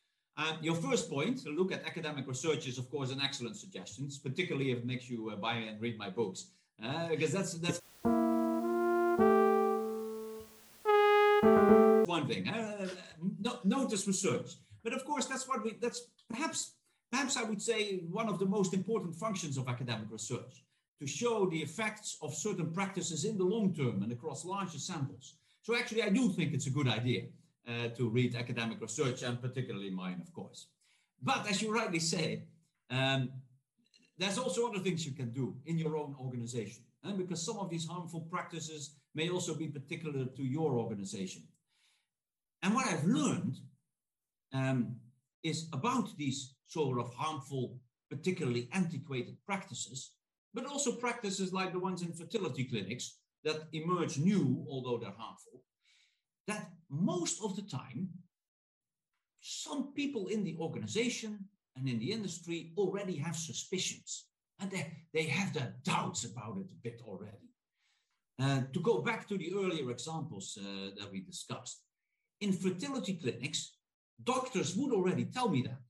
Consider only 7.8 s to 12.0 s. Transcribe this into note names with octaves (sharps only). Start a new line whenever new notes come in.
A#3 E4
F4
A3 G4
G#4
A3 G4
G#3
A3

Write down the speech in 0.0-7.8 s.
Um, your first point, to look at academic research, is of course an excellent suggestion, particularly if it makes you uh, buy and read my books, uh, because that's that's